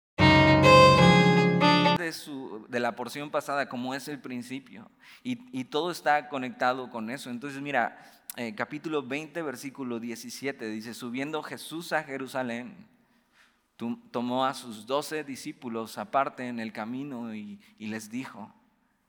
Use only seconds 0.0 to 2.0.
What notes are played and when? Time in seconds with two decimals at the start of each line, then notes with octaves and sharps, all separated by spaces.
0.19 C#2 F#2 C3 D#4
0.63 G#4 C5 G#5
1.00 F3 C4 D4 G#4
1.61 D4 D#6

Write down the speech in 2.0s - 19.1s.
de, su, de la porción pasada como es el principio. Y, y todo está conectado con eso. Entonces, mira, eh, capítulo 20, versículo 17, dice, subiendo Jesús a Jerusalén, tomó a sus doce discípulos aparte en el camino y, y les dijo,